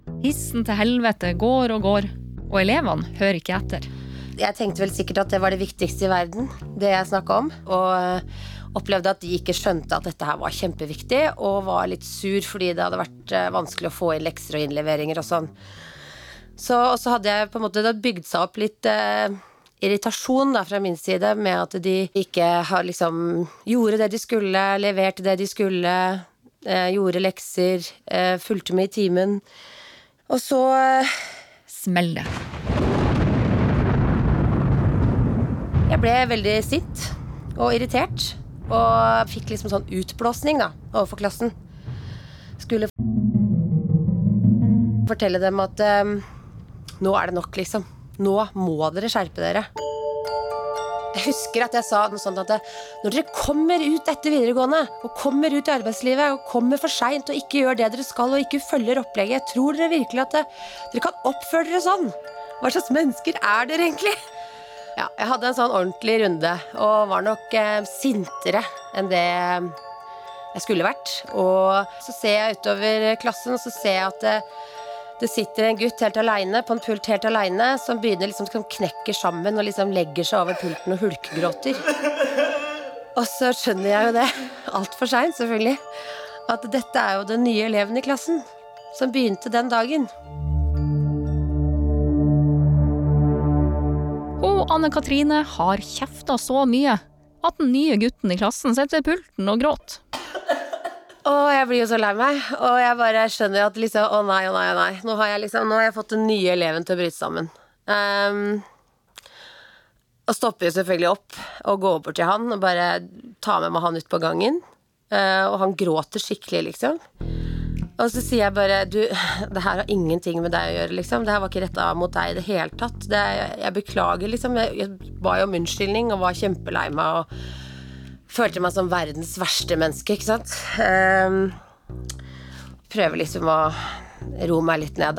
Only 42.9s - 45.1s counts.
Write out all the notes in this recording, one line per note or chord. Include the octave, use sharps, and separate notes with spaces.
A#2 A3 B3
A#2 G#3 A#3
A#2 F#3 G#3
A#2 E3 F#3
A#2 D#3
A2 D#3 F3
A2 F3 G3
A2 F#3 G#3
A2 G#3 A#3
A2 G#3 A#3
A2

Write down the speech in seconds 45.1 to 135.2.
fortelle dem at um, nå er det nok, liksom. Nå må dere skjerpe dere. Jeg husker at jeg sa noe sånt at når dere kommer ut etter videregående, og kommer ut i arbeidslivet, og kommer for seint og ikke gjør det dere skal, og ikke følger opplegget, tror dere virkelig at dere kan oppføre dere sånn? Hva slags mennesker er dere egentlig? Ja, jeg hadde en sånn ordentlig runde, og var nok eh, sintere enn det jeg skulle vært. Og så ser jeg utover klassen, og så ser jeg at det, det sitter en gutt helt aleine på en pult helt aleine, som begynner liksom som knekker sammen og liksom legger seg over pulten og hulkegråter. Og så skjønner jeg jo det, altfor seint selvfølgelig, at dette er jo den nye eleven i klassen. Som begynte den dagen. Hun Anne Katrine har kjefta så mye at den nye gutten i klassen sitter ved pulten og gråter. Og jeg blir jo så lei meg, og jeg bare skjønner at liksom Å nei, å nei, å nei. Nå har jeg liksom Nå har jeg fått den nye eleven til å bryte sammen. Um, og stopper jo selvfølgelig opp og går bort til han og bare tar med meg han ut på gangen. Uh, og han gråter skikkelig, liksom. Og så sier jeg bare Du, det her har ingenting med deg å gjøre, liksom. Det her var ikke retta mot deg i det hele tatt. Det, jeg beklager, liksom. Jeg, jeg ba jo om unnskyldning og var kjempelei meg og følte meg som verdens verste menneske, ikke sant. Um, prøver liksom å roe meg litt ned,